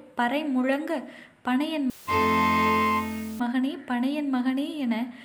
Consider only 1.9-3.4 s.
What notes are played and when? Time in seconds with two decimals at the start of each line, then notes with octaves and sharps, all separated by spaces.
2.08 F2 A3 D#4 A4 C6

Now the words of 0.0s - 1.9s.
பறை முழங்க பனையன்